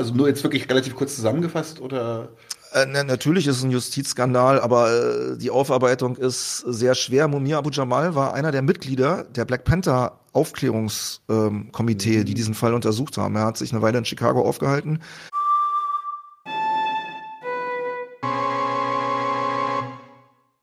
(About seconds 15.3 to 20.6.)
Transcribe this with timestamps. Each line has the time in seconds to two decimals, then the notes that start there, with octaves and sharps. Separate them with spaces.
15.33 D6
16.47 A5
17.43 B4
18.23 B2 C4 C#4 G#4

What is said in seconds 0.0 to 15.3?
Also nur jetzt wirklich relativ kurz zusammengefasst oder? Äh, na, natürlich ist es ein Justizskandal, aber äh, die Aufarbeitung ist sehr schwer. Mumia Abu Jamal war einer der Mitglieder der Black Panther Aufklärungskomitee, ähm, mhm. die diesen Fall untersucht haben. Er hat sich eine Weile in Chicago aufgehalten.